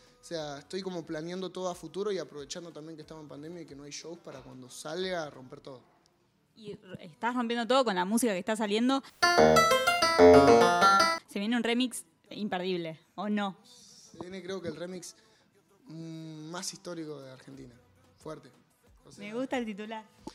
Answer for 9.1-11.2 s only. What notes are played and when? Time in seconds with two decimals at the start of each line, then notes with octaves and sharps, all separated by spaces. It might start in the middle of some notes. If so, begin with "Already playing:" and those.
9.23 F4
9.38 D#2
9.56 E5
9.71 C5
9.87 F5
10.02 E4
10.19 F2
10.34 C#3
10.48 A#2
10.61 F3
10.82 G3
11.00 E4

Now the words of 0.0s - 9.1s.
O sea, estoy como planeando todo a futuro y aprovechando también que estamos en pandemia y que no hay shows para cuando salga a romper todo. Y estás rompiendo todo con la música que está saliendo.